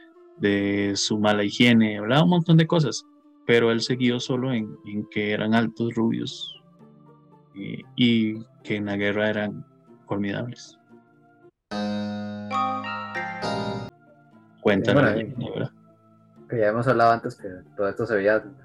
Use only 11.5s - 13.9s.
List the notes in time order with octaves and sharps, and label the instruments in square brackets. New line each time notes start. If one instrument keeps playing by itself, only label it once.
[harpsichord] G#2 G#3
[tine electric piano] C4 [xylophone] G5 C#6 D#6
[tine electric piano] A#5 E6 F6
[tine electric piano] F3 G5 A6 [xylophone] A#6 C7
[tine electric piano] A1 B2 G3 [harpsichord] G#3 A#4 F5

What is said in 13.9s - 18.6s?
Cuéntanos, ya hemos hablado antes que todo esto se veía